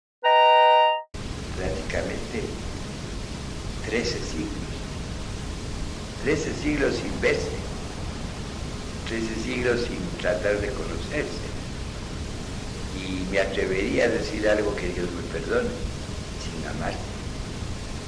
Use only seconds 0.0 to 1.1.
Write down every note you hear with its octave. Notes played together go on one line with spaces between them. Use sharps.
B4 D#5 G5 A#5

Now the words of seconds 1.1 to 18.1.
prácticamente 13 siglos. 13 siglos sin verse. 13 siglos sin tratar de conocerse. Y me atrevería a decir algo que Dios me perdone, sin amar.